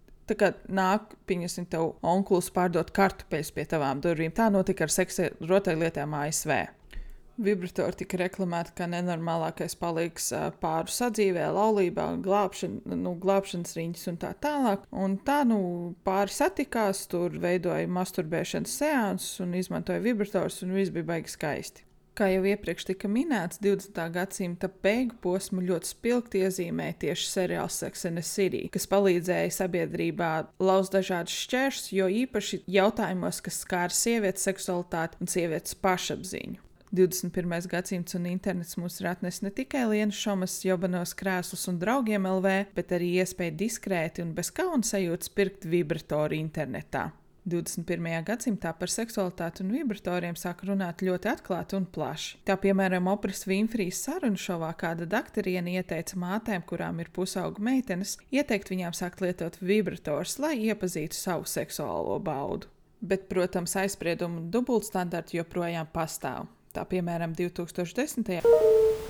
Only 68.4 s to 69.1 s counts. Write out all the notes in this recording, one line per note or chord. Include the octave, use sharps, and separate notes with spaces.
A#4
D#5
A4